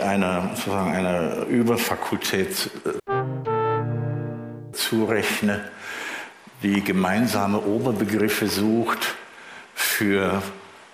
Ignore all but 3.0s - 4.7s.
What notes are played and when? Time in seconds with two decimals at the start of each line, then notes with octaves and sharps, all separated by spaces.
3.09 C3 D#3 G4
3.46 A#2 D3 A4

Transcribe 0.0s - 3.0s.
einer, sozusagen einer Überfakultät äh,